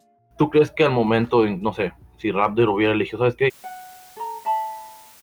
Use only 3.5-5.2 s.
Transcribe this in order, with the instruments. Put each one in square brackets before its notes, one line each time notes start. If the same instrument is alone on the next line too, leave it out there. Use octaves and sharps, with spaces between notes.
[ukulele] F#5
A4 A#5
E5 A5 B5